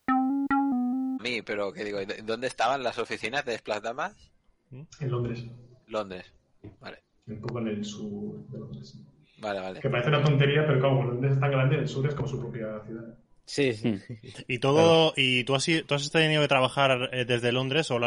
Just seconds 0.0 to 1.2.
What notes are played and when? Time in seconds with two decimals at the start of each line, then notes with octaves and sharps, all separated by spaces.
0.08 C4
0.30 C#4
0.51 C#4
0.72 B3
0.93 C4